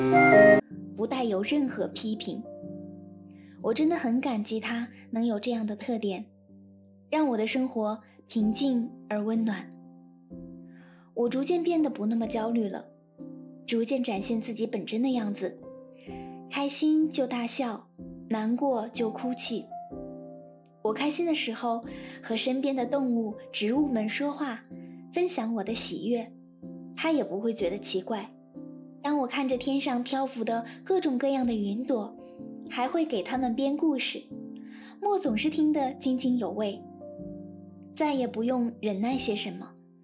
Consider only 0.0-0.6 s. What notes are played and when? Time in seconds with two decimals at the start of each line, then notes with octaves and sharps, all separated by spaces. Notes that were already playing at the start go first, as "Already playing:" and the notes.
Already playing: C3
0.12 D#3 F5
0.32 G#3 D#5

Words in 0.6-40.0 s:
不带有任何批评。我真的很感激他能有这样的特点，让我的生活平静而温暖。我逐渐变得不那么焦虑了，逐渐展现自己本真的样子，开心就大笑，难过就哭泣。我开心的时候，和身边的动物、植物们说话，分享我的喜悦，他也不会觉得奇怪。当我看着天上漂浮的各种各样的云朵，还会给他们编故事，莫总是听得津津有味。再也不用忍耐些什么，